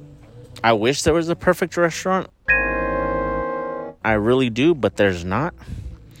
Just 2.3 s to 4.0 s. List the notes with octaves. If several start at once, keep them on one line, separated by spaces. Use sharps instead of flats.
G#1 E2 D#3 C#4 C5 G#6 A#6 D#7